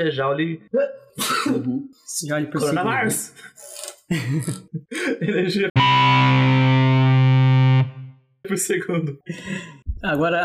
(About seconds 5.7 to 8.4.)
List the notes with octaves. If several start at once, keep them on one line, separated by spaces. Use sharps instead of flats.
C3 B5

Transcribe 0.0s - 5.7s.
é joule. Uhum. joule por Coronavírus! energia